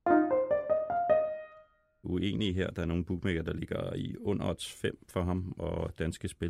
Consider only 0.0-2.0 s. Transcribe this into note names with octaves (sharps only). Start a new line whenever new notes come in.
F4
D#4
C5
D5
D#5
F5
D#5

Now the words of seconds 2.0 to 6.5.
uenige her. Der er nogle bookmaker, der ligger i under odds 5 for ham, og danske spil